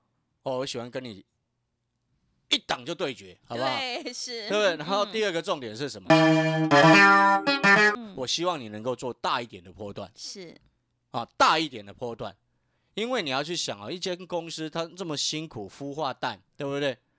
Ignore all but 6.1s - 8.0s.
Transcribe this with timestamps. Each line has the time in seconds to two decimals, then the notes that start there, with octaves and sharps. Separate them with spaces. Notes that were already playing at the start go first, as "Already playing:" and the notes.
Already playing: D#3
6.71 C#3
6.83 D#3
6.93 G3
7.47 C#4
7.64 G3
7.76 G#3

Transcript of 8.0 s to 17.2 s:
嗯我希望你能够做大一点的波段是，啊，大一点的波段，因为你要去想啊，一间公司它这么辛苦孵化蛋，对不对？